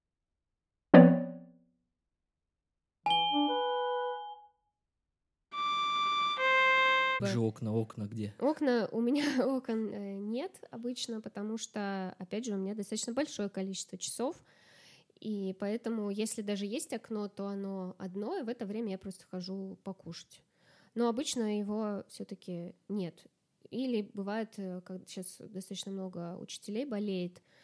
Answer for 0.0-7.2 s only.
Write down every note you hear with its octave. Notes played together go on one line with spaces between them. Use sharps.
F3 B3 C4 B4 C#5 D5
E3 G#5 G7
D4
B4
D6
C5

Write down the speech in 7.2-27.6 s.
как же окна? Окна где? Окна, у меня окон э, нет обычно, потому что, опять же, у меня достаточно большое количество часов, и поэтому, если даже есть окно, то оно одно, и в это время я просто хожу покушать. Но обычно его все-таки нет. Или бывает, э, как сейчас достаточно много учителей болеет